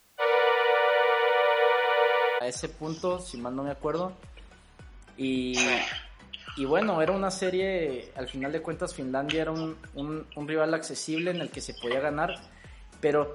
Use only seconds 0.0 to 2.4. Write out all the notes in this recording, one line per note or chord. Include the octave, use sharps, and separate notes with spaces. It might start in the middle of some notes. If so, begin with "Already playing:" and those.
A#4 B4 D5 F#5